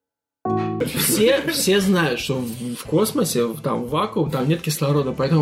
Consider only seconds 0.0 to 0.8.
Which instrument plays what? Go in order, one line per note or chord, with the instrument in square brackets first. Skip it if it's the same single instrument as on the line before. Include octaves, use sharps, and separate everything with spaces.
[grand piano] A2 E3 F#4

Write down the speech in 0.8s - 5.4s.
все, все знают, что в, в космосе, в- там в вакуум, там нет кислорода, поэтому,